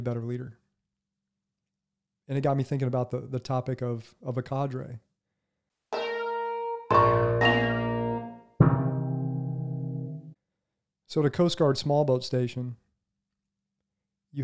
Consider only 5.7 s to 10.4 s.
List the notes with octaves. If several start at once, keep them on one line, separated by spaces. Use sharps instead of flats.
A3 A#4 E5
A#1 G#2 A4 A#4 C6 C#6
A#3 B3 C#4 F4 A#6 F7
C3 D#3 E3 C4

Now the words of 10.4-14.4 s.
So, at a Coast Guard small boat station, you